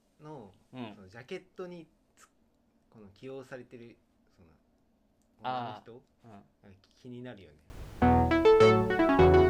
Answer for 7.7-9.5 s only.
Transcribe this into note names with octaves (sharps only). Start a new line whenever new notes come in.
E2 B2 F#3
E4
A4
A2 F#3 A4
F#4
E4
C#4
E2 C#3 E3 F#4
F#4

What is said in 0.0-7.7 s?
のうん。そのジャケットにつこの起用されてるそのあ女の人？うん。なんか気になるよね。